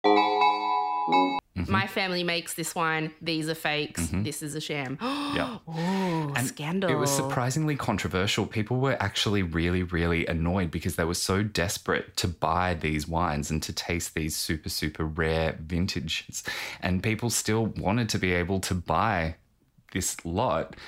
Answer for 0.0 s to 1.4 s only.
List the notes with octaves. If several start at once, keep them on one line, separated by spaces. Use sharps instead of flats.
G#2 F#5 A5
G#5 B5
G#5 B5
E2
F#2 G#5 B5